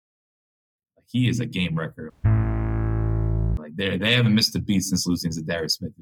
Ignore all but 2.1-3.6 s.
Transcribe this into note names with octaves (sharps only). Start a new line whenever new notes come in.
A1 A2